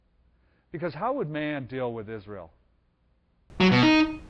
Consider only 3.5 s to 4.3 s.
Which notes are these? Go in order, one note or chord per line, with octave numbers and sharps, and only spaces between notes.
F#3
B2
D#4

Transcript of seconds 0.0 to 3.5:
Because how would man deal with Israel?